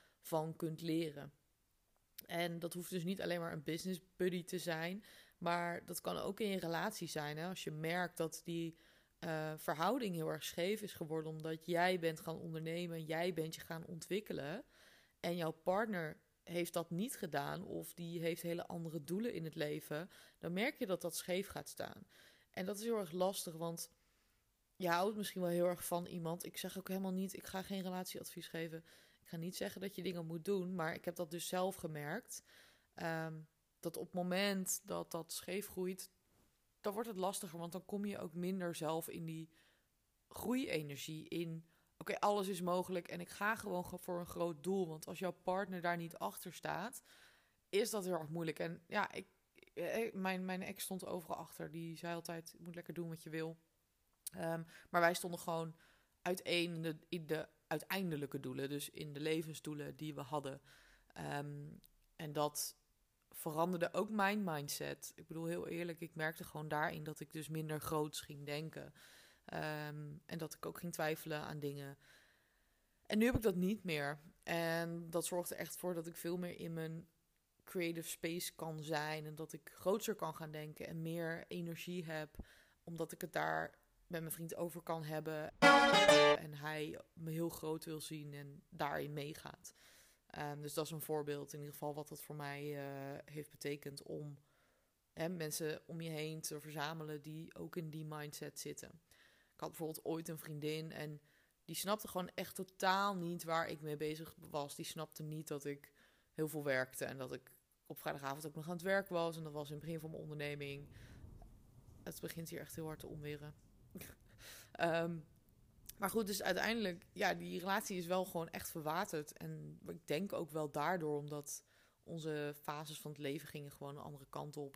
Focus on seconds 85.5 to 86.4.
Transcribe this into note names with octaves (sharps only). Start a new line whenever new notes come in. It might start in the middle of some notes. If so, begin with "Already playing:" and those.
A#3 C#4
G3 G#4
D3 D5